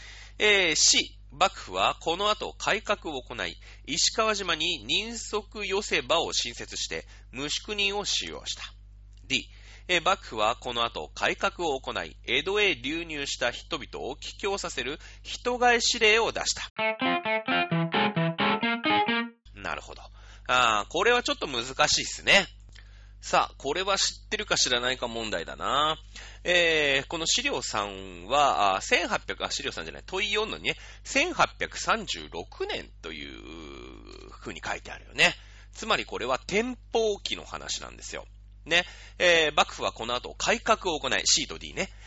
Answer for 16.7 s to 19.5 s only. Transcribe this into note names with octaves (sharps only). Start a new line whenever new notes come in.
A3
C4 F4
A3
C4 F4
E3
G#3 C#4 F#4 A4
E3
G#3 C#4 F#4 A4
A#3
D#4 G#4
A#3